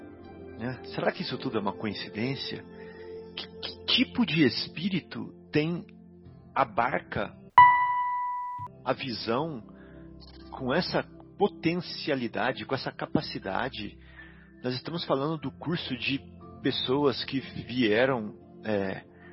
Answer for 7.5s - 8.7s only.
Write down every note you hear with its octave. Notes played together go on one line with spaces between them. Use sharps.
B5